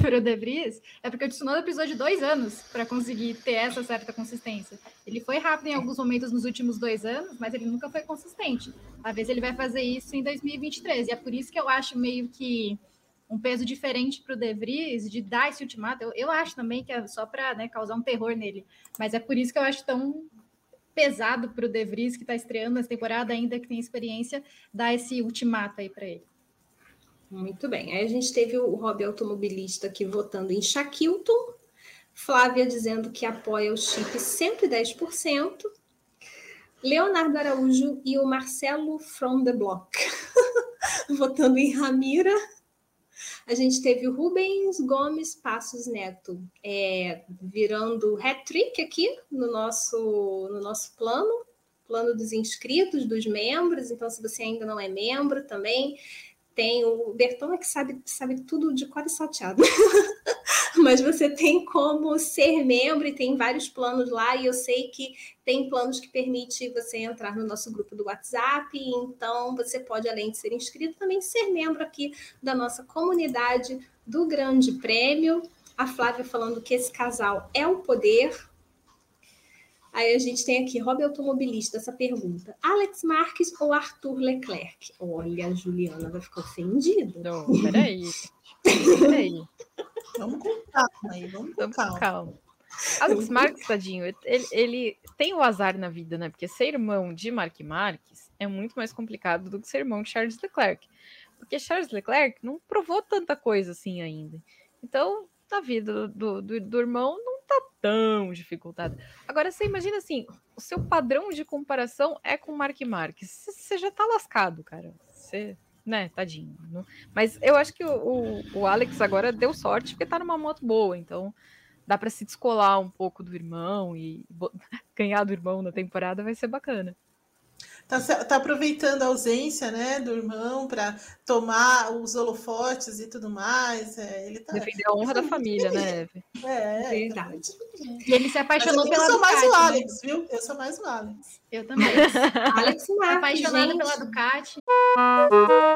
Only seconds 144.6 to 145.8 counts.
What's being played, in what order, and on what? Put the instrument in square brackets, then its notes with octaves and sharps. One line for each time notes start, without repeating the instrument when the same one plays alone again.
[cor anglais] B4
B3
[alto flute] D5
[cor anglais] G#3 [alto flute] G#4
[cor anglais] D#4 [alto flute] B4
[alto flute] D#5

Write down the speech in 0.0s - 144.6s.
para o De Vries, é porque o Tsunoda precisou de dois anos para conseguir ter essa certa consistência. Ele foi rápido em alguns momentos nos últimos dois anos, mas ele nunca foi consistente. Às vezes ele vai fazer isso em 2023, e é por isso que eu acho meio que um peso diferente para o De Vries de dar esse ultimato. Eu, eu acho também que é só para né, causar um terror nele, mas é por isso que eu acho tão pesado para o De Vries, que está estreando essa temporada, ainda que tem experiência, dar esse ultimato aí para ele. Muito bem. Aí a gente teve o hobby automobilista aqui votando em Shaquilton, Flávia dizendo que apoia o chip 110%, Leonardo Araújo e o Marcelo from the Block votando em Ramira, a gente teve o Rubens Gomes Passos Neto é, virando hat-trick aqui no nosso, no nosso plano, plano dos inscritos, dos membros. Então, se você ainda não é membro também, tem o Berton é que sabe, sabe tudo de cor e salteado. Mas você tem como ser membro e tem vários planos lá, e eu sei que tem planos que permite você entrar no nosso grupo do WhatsApp, então você pode, além de ser inscrito, também ser membro aqui da nossa comunidade do Grande Prêmio. A Flávia falando que esse casal é o poder, Aí a gente tem aqui, hobby automobilista, essa pergunta. Alex Marques ou Arthur Leclerc? Olha, a Juliana vai ficar ofendida. Não, peraí. peraí. Vamos com calma aí, vamos com calma. calma. Alex Marques, tadinho, ele, ele, tem o azar na vida, né? Porque ser irmão de Mark Marques é muito mais complicado do que ser irmão de Charles Leclerc. Porque Charles Leclerc não provou tanta coisa assim ainda. Então, a vida do, do, do irmão não tá tão dificultada. Agora, você imagina assim, o seu padrão de comparação é com o Mark Marques. Você já tá lascado, cara. Você, né, tadinho. Não... Mas eu acho que o, o, o, Alex agora deu sorte porque tá numa moto boa, então dá para se descolar um pouco do irmão e ganhar do irmão na temporada vai ser bacana. Tá, tá, aproveitando a ausência né, do irmão para tomar os holofotes e tudo mais. É, ele tá, Defender a honra da família, né, Eve? É, é verdade. E ele se apaixonou pela Eu sou mais o né? Alex, né? viu? Eu sou mais o Alex. Eu também. Alex é apaixonada pela Ducati.